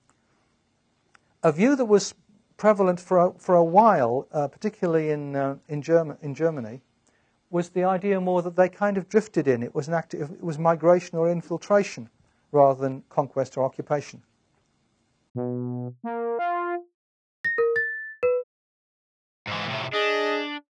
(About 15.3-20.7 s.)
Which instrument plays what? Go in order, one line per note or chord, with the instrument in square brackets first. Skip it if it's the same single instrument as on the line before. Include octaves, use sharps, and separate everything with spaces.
[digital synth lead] B2
A#3
F4
[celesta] A#6
A#4
A6
B4
[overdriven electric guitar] G#2 E3
A2 C3
[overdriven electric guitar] D4 [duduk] G#4 [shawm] D#5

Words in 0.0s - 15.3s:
A view that was prevalent for a, for a while, uh, particularly in, uh, in, Germ- in Germany, was the idea more that they kind of drifted in. It was an act, it was migration or infiltration rather than conquest or occupation.